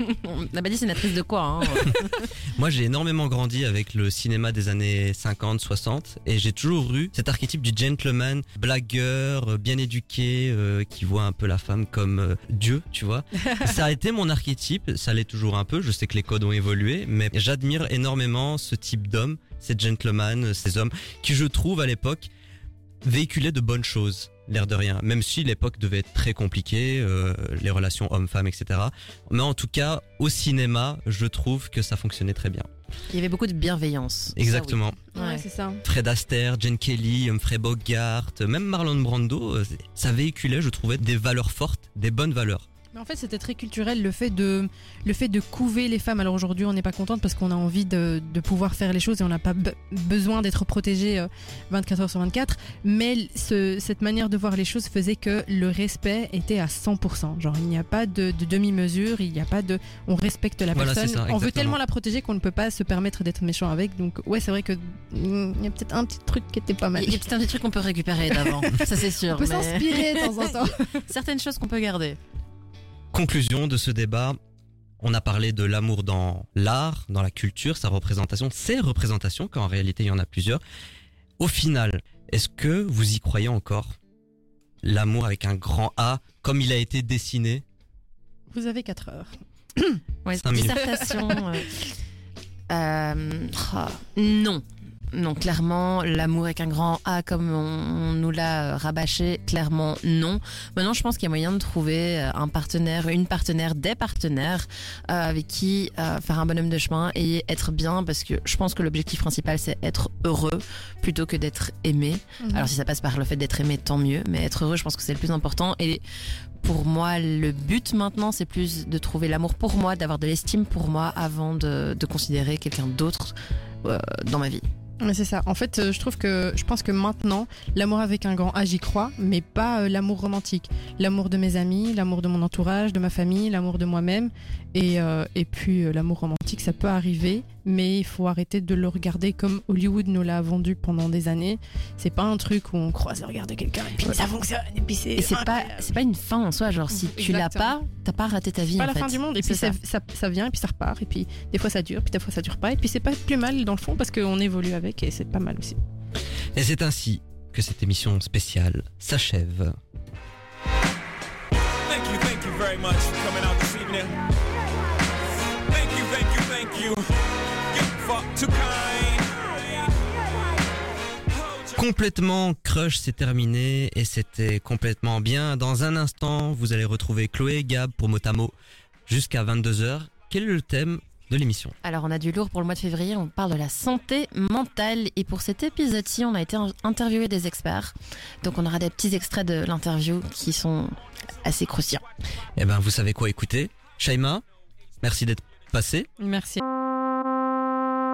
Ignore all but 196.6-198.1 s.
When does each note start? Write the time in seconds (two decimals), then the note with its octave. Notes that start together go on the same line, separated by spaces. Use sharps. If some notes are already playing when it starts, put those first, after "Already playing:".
Already playing: C4
197.24 C4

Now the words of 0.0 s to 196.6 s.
On n'a pas dit sénatrice de quoi, hein. Moi, j'ai énormément grandi avec le cinéma des années 50, 60, et j'ai toujours eu cet archétype du gentleman, blagueur, euh, bien éduqué, euh, qui voit un peu la femme comme euh, Dieu, tu vois. ça a été mon archétype, ça l'est toujours un peu. Je sais que les codes ont évolué, mais j'admire énormément ce type d'homme, ces gentlemen, ces hommes qui, je trouve, à l'époque, véhiculaient de bonnes choses. L'air de rien, même si l'époque devait être très compliquée, euh, les relations hommes-femmes, etc. Mais en tout cas, au cinéma, je trouve que ça fonctionnait très bien. Il y avait beaucoup de bienveillance. Exactement. Ça, oui. Ouais, Ouais. c'est ça. Fred Astaire, Jen Kelly, Humphrey Bogart, même Marlon Brando, euh, ça véhiculait, je trouvais, des valeurs fortes, des bonnes valeurs. Mais en fait, c'était très culturel le fait de le fait de couver les femmes. Alors aujourd'hui, on n'est pas contente parce qu'on a envie de, de pouvoir faire les choses et on n'a pas be- besoin d'être protégé euh, 24 heures sur 24. Mais ce- cette manière de voir les choses faisait que le respect était à 100%. Genre, il n'y a pas de, de demi-mesure, il n'y a pas de, on respecte la Voilà, personne. ça, on veut tellement la protéger qu'on ne peut pas se permettre d'être méchant avec. Donc ouais, c'est vrai que mm, il y a peut-être un petit truc qui était pas mal. Il y a peut-être un petit truc qu'on peut récupérer d'avant. Ça, c'est sûr. On peut mais s'inspirer de temps en temps. Certaines choses qu'on peut garder. Conclusion de ce débat. On a parlé de l'amour dans l'art, dans la culture, sa représentation, ses représentations, quand en réalité il y en a plusieurs. Au final, Est-ce que vous y croyez encore L'amour avec un grand A, comme il a été dessiné? Vous avez 4 heures. Ouais, dissertation. euh, euh, ah, non. Non, clairement, l'amour avec un grand A comme on, on nous l'a euh, rabâché, clairement non. Maintenant, je pense qu'il y a moyen de trouver euh, un partenaire, une partenaire, des partenaires euh, avec qui euh, faire un bonhomme de chemin et être bien parce que je pense que l'objectif principal c'est être heureux plutôt que d'être aimé. Mhm. Alors si ça passe par le fait d'être aimé, tant mieux, mais être heureux, je pense que c'est le plus important. Et pour moi, le but maintenant, c'est plus de trouver l'amour pour moi, d'avoir de l'estime pour moi avant de, de considérer quelqu'un d'autre euh, dans ma vie. C'est ça. En fait, euh, je trouve que je pense que maintenant, l'amour avec un grand A, j'y crois, mais pas euh, l'amour romantique. L'amour de mes amis, l'amour de mon entourage, de ma famille, l'amour de moi-même. Et, euh, et puis euh, l'amour romantique, ça peut arriver, mais il faut arrêter de le regarder comme Hollywood nous l'a vendu pendant des années. C'est pas un truc où on croise le regard de quelqu'un et puis ça fonctionne et puis c'est. Et c'est pas, incroyable. c'est pas une fin en soi. Genre, si tu l'as pas, t'as pas raté ta vie. pas en la fait. fin du monde et puis ça, ça vient et puis ça repart et puis des fois ça dure puis des fois ça dure pas et puis c'est pas plus mal dans le fond parce qu'on évolue avec et c'est pas mal aussi. Et c'est ainsi que cette émission spéciale s'achève. Thank you, thank you very much for coming out this evening. Thank you, thank you, thank you. Complètement crush, c'est terminé et c'était complètement bien. Dans un instant, vous allez retrouver Chloé et Gab pour Motamo jusqu'à 22h. Quel est le thème de l'émission? Alors, on a du lourd pour le mois de février. On parle de la santé mentale. Et pour cet épisode-ci, on a été in- interviewé des experts. Donc, on aura des petits extraits de l'interview qui sont assez croustillants. Eh ben, vous savez quoi écouter? Shaima, merci d'être passé. Merci